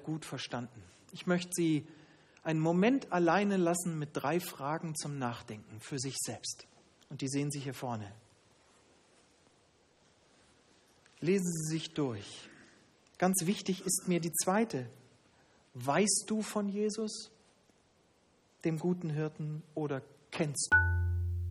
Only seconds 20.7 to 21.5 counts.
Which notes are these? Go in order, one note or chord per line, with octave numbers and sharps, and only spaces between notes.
F2 F#6